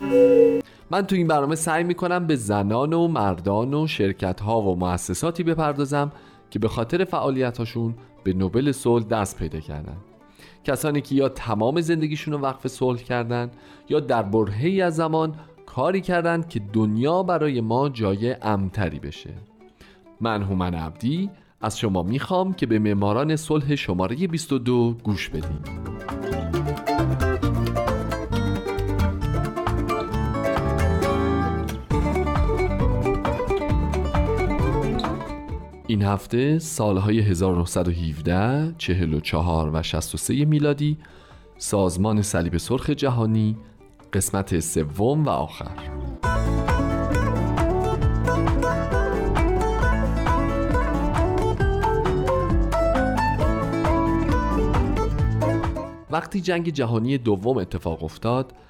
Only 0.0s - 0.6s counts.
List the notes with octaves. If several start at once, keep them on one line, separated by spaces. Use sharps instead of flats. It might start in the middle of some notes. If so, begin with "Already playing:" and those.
Already playing: C#3 G3 C#4
B4
A#4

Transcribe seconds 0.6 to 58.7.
من تو این برنامه سعی می‌کنم به زنان و مردان و شرکت ها و مؤسساتی بپردازم که به خاطر فعالیت هاشون به نوبل صلح دست پیدا کردن. کسانی که یا تمام زندگیشون رو وقف صلح کردن یا در برهی از زمان کاری کردند که دنیا برای ما جای امتری بشه. من هومن عبدی از شما می‌خوام که به معماران صلح شماره 22 گوش بدیم این هفته سالهای 1917, 44 و 63 میلادی سازمان صلیب سرخ جهانی قسمت سوم و آخر. وقتی جنگ جهانی دوم اتفاق افتاد